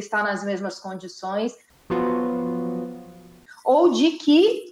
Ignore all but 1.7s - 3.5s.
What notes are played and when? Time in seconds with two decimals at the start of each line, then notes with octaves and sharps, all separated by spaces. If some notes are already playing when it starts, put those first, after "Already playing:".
1.90 F3 F#3 B3 F4 F#4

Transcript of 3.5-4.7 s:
ou de que